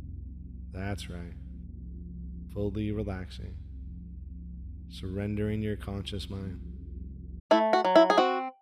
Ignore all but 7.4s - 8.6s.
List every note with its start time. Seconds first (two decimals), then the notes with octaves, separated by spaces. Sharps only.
7.51 A3 E4
7.73 F#4
7.85 F#3
7.96 E4
8.10 G#4
8.18 C4 F#4